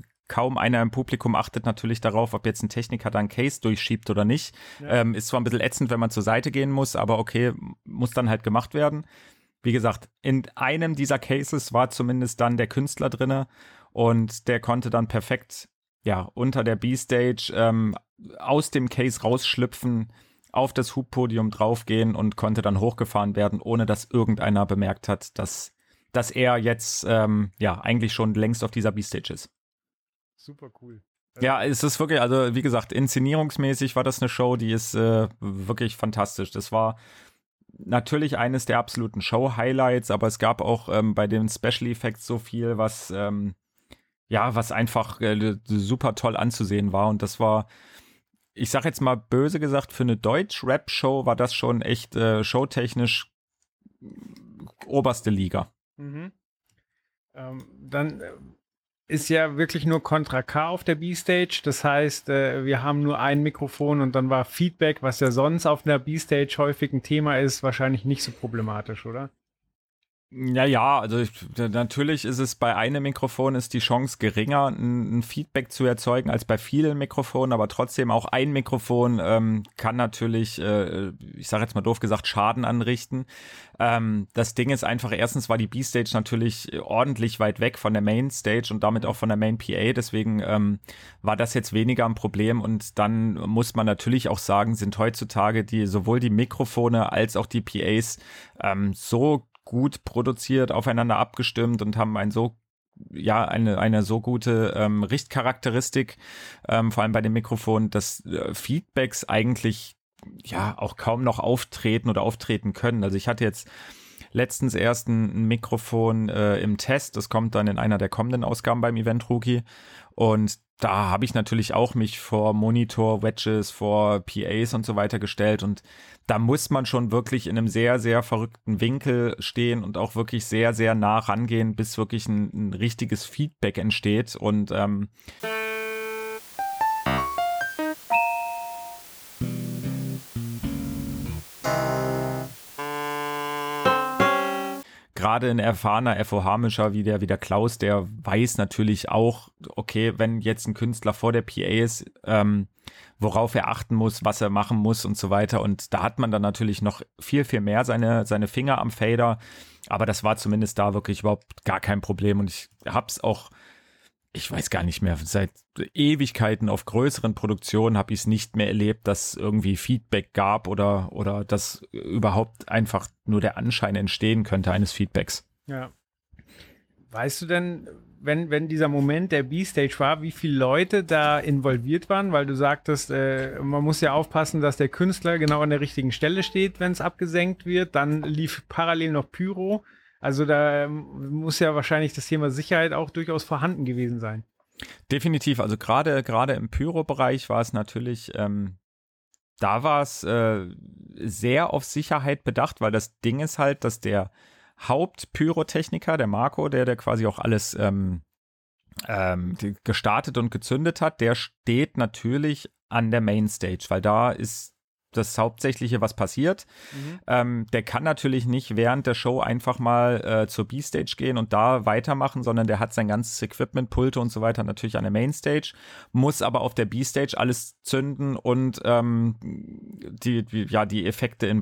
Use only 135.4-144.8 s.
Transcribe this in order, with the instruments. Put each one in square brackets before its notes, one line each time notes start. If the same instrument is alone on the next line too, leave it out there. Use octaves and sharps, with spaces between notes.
[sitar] A3
[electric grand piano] G5
A5
C2
C#6
F5
G6
D#4
[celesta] F5 A#5 D#7 E7
[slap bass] B2 E3 F#3 G3
C3 E3 G3
A#2
G1 C#2 A#3 C#4
D#2 A#2
[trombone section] C2 C3 [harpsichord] D#3 E3 C4
[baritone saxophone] D3
[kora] C4
[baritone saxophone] G3 [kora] C#4 F5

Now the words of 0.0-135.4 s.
kaum einer im Publikum achtet natürlich darauf, ob jetzt ein Techniker da einen Case durchschiebt oder nicht. Ja. Ähm, ist zwar ein bisschen ätzend, wenn man zur Seite gehen muss, aber okay, muss dann halt gemacht werden. Wie gesagt, in einem dieser Cases war zumindest dann der Künstler drinne und der konnte dann perfekt ja unter der B-Stage ähm, aus dem Case rausschlüpfen, auf das Hubpodium draufgehen und konnte dann hochgefahren werden, ohne dass irgendeiner bemerkt hat, dass dass er jetzt ähm, ja eigentlich schon längst auf dieser B-Stage ist super cool. Ja, es ist wirklich, also wie gesagt, inszenierungsmäßig war das eine Show, die ist äh, wirklich fantastisch. Das war natürlich eines der absoluten Show-Highlights, aber es gab auch ähm, bei den Special Effects so viel, was ähm, ja, was einfach äh, super toll anzusehen war. Und das war, ich sag jetzt mal böse gesagt, für eine Deutsch-Rap-Show war das schon echt äh, showtechnisch oberste Liga. Mhm. Ähm, dann äh, ist ja wirklich nur Contra K auf der B-Stage. Das heißt, äh, wir haben nur ein Mikrofon und dann war Feedback, was ja sonst auf einer B-Stage häufig ein Thema ist, wahrscheinlich nicht so problematisch, oder? Ja, ja, also ich, natürlich ist es bei einem Mikrofon ist die Chance geringer, ein, ein, Feedback zu erzeugen als bei vielen Mikrofonen, aber trotzdem auch ein Mikrofon ähm, kann natürlich, äh, ich sage jetzt mal doof gesagt, Schaden anrichten. Ähm, das Ding ist einfach, erstens war die B-Stage natürlich ordentlich weit weg von der Main-Stage und damit auch von der Main-PA, deswegen ähm, war das jetzt weniger ein Problem und dann muss man natürlich auch sagen, sind heutzutage die sowohl die Mikrofone als auch die PAs ähm, so gut produziert, aufeinander abgestimmt und haben ein so ja eine eine so gute ähm, Richtcharakteristik, ähm, vor allem bei dem Mikrofon, dass äh, Feedbacks eigentlich ja auch kaum noch auftreten oder auftreten können. Also ich hatte jetzt letztens erst ein, Mikrofon äh, im Test. Das kommt dann in einer der kommenden Ausgaben beim Event Rookie. Und da habe ich natürlich auch mich vor Monitor, Wedges, vor PAs und so weiter gestellt und da muss man schon wirklich in einem sehr, sehr verrückten Winkel stehen und auch wirklich sehr, sehr nah rangehen, bis wirklich ein, ein richtiges Feedback entsteht und ähm,